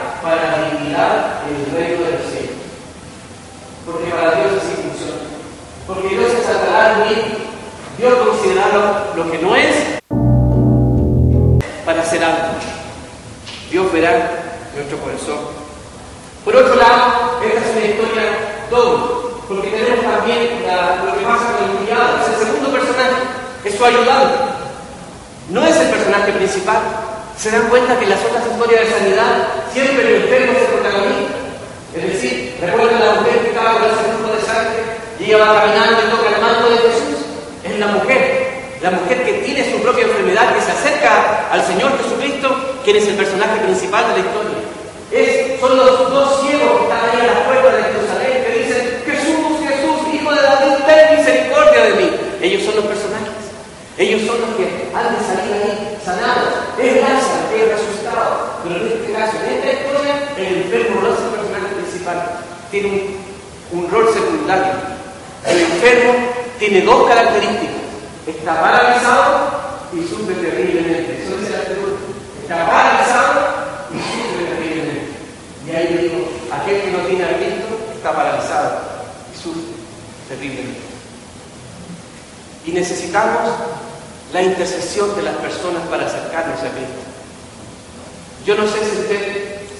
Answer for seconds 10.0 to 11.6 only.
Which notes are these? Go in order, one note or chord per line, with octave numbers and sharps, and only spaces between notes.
B1 B2 A3 D4
B1 B2 A3 D4
E1 E2 B2
E1 E2 B2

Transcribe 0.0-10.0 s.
para la dignidad en el reino del cielo porque para Dios así funciona. Porque Dios se de mí. Dios considerará lo que no es